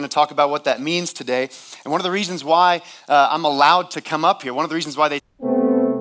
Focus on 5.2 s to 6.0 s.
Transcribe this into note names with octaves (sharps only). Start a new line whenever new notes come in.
C3 A3 B3 C4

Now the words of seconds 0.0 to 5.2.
to talk about what that means today. And one of the reasons why uh, I'm allowed to come up here, one of the reasons why they